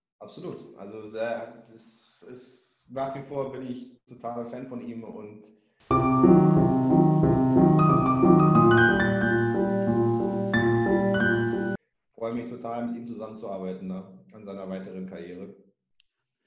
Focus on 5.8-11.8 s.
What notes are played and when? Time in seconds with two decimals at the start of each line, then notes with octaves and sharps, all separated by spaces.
5.91 C3 D6
6.23 D#3 F#3
6.56 C3
6.90 D#3 F#3
7.23 C3
7.56 D#3 F#3
7.79 D#6
7.89 C3 D6
8.06 D6
8.23 D#3 F#3
8.39 D#6
8.55 A#2 D#6
8.71 F#6
8.77 G6
8.89 G3
9.00 A6
9.21 A#2 G6
9.54 G3
9.87 A#2
10.20 G3
10.54 A#2 A6
10.86 G3
11.14 F#6
11.20 A#2 G6
11.53 G3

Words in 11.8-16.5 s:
freue mich total, mit ihm zusammenzuarbeiten ne, an seiner weiteren Karriere.